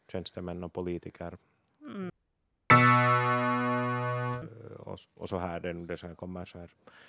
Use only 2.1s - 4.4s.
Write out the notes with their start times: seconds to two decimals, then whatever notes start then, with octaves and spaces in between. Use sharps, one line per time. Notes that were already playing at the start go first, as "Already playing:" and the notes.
2.70 B2 E6 A6 B6 C#7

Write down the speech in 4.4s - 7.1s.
Eh, och, och, så här, det, det som kommer så här